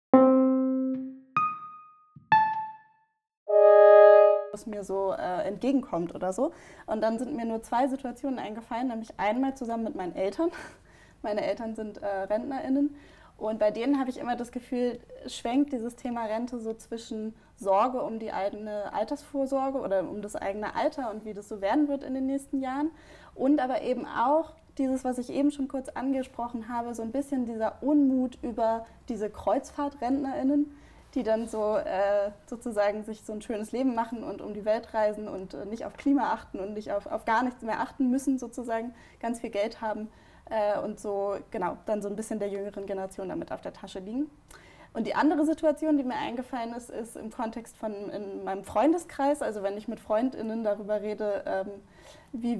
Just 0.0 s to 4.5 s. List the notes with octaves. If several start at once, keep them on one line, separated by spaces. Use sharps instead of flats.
C4
D#6
A5
G#4 D5 D#5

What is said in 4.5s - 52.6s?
es mir so äh, entgegenkommt oder so. Und dann sind mir nur zwei Situationen eingefallen, nämlich einmal zusammen mit meinen Eltern. Meine Eltern sind äh, RentnerInnen und bei denen habe ich immer das Gefühl, schwenkt dieses Thema Rente so zwischen Sorge um die eigene Altersvorsorge oder um das eigene Alter und wie das so werden wird in den nächsten Jahren. Und aber eben auch dieses, was ich eben schon kurz angesprochen habe, so ein bisschen dieser Unmut über diese KreuzfahrtrentnerInnen, die dann so äh, sozusagen sich so ein schönes Leben machen und um die Welt reisen und äh, nicht auf Klima achten und nicht auf, auf gar nichts mehr achten müssen, sozusagen ganz viel Geld haben äh, und so, genau, dann so ein bisschen der jüngeren Generation damit auf der Tasche liegen. Und die andere Situation, die mir eingefallen ist, ist im Kontext von in meinem Freundeskreis, also wenn ich mit FreundInnen darüber rede, ähm, wie